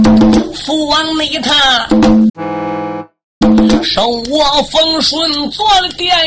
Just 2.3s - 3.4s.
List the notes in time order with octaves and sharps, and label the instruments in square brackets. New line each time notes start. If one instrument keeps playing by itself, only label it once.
[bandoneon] G#2 E3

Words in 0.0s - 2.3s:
父王那他